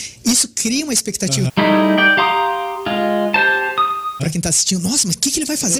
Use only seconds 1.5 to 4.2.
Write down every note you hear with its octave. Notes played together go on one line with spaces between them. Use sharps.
G3 A3 D#4 E4 G#4
D5 G5
G4 F5 A#5 C6 D#6
G#3 F4
G4 C5 A5
D#6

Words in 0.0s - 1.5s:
isso cria uma expectativa Aham.